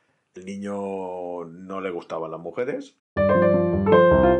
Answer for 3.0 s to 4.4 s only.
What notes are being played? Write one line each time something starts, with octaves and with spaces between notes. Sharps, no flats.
G2 D5
C5
F3
D5
F3
G2
A4
F3 C5
C2
F4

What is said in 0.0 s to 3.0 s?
el niño no le gustaban las mujeres.